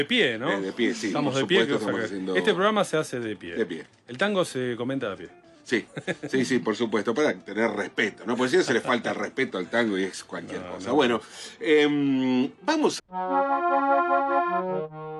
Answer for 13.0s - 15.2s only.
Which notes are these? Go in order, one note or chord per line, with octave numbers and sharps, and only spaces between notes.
F#3
C#4
F4
C#4
F4
C#4
F4
F#3
D#3
D#3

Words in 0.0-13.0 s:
pie, ¿no? de pie, sí. Estamos de pie. Este programa se hace de pie. De pie. El tango se comenta de pie. Sí, sí, sí, por supuesto, para tener respeto, ¿no? Porque si no se le falta respeto al tango y es cualquier cosa. Bueno, em, vamos